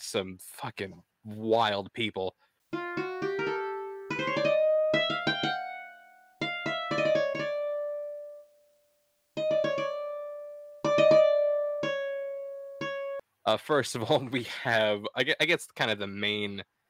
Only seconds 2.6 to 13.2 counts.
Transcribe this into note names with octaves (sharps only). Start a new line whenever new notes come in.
F4
F#4
G4
A#4
A4
B4
C5
C#5
D5
D#5
E5
F5
G5
F#5
F5
E5
D5
D#5
D5
C#5
C#5 D5
D#5
D5
C#5
D5
D5
D#5
D5
C#5
C#5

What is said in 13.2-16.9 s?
Uh, first of all, we have I gue- I guess kind of the main